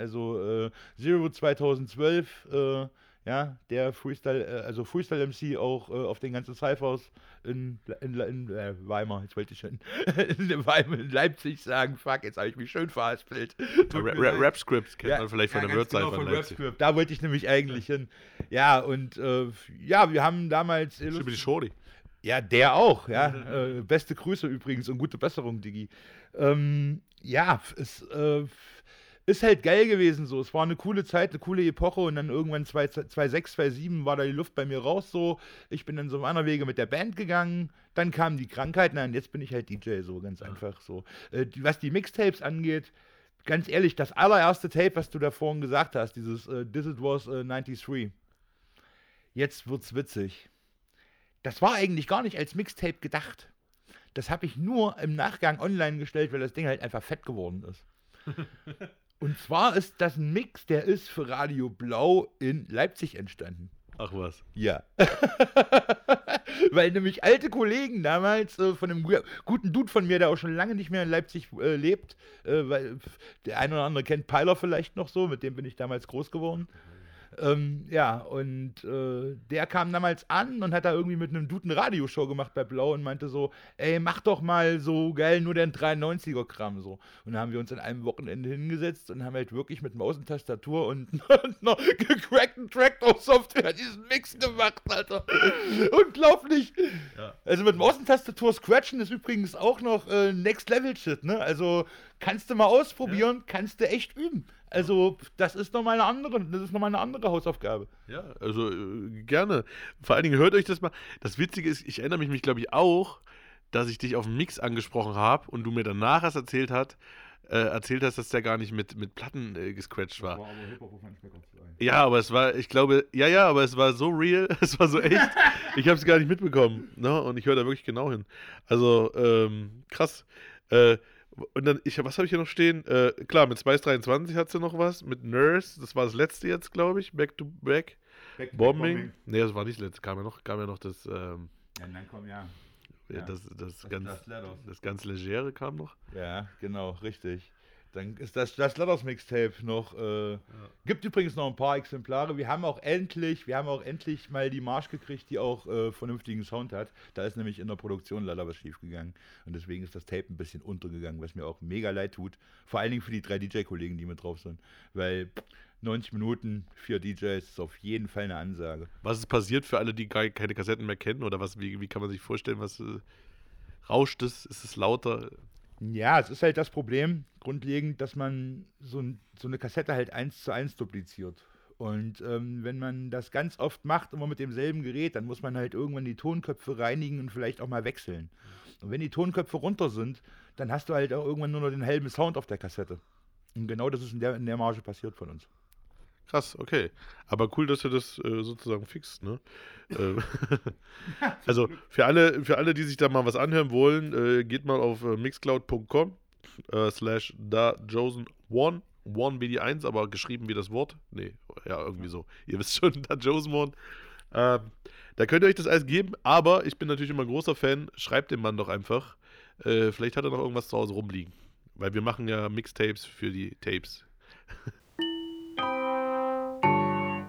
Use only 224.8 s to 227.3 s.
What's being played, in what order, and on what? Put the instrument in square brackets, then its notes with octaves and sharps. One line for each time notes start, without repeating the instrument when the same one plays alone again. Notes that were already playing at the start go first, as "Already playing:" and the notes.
[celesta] E4 F#7
[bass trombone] C4 [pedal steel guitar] G5 [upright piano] B5 D#6
[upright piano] G2 D3 F3 [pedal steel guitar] C#5 [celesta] A5